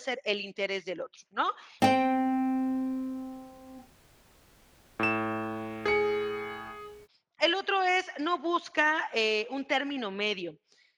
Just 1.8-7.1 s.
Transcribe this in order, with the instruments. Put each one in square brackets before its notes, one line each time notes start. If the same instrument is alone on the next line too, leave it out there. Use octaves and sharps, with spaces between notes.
[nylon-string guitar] C4 G5
[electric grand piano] A2 E7
[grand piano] G#4 C#7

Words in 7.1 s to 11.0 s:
El otro es, no busca eh, un término medio.